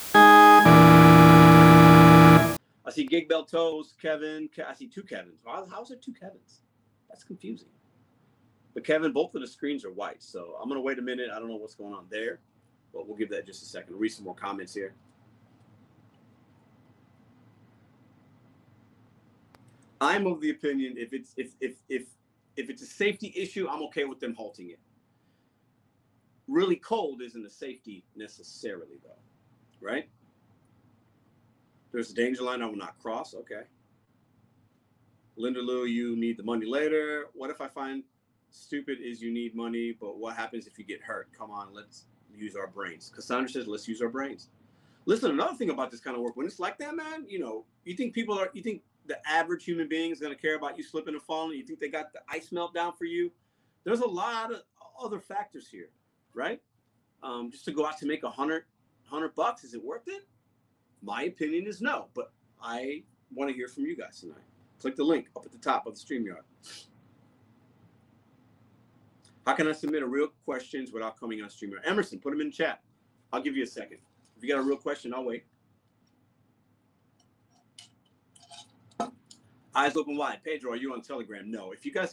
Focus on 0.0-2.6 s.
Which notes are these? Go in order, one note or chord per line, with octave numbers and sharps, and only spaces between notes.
G#3 D#4 G#4 G#5
E2 A#2 E3 D4 D5 G#5